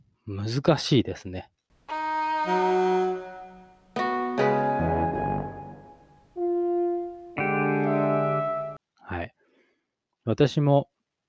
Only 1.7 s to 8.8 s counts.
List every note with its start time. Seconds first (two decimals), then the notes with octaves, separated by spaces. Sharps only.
1.89 D#4
2.46 F#3
3.96 B3 F#4
4.38 C#3 G#3 B4 G#5
4.79 E2
5.13 G1 G#5
6.38 F4
7.38 D3 G#3 D4 G4
7.86 E5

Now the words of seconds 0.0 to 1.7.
難しいですね。